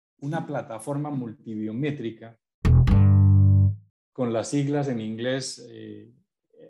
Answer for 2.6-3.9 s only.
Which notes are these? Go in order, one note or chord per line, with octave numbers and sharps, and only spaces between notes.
E1
G2 D3